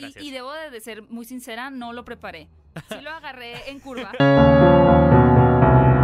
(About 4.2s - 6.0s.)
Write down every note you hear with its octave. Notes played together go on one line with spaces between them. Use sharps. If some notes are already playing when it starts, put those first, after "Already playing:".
Already playing: C#3 C#4 C#5
D#2
F3
D#2
B2
B2
C2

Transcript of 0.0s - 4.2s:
Y, debo de ser muy sincera, no lo preparé. Sí lo agarré en curva.